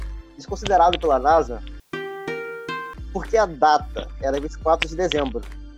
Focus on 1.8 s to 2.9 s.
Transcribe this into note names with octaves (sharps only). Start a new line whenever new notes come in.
G4
A#4
C5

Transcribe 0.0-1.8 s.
desconsiderado pela NASA